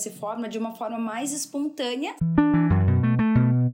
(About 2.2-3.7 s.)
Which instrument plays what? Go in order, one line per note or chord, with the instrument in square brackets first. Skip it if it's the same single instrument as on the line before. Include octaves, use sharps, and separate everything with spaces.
[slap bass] E3
D4
E3
F#2
B2
A3
A3
B2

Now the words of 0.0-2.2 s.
se forma de uma forma mais espontânea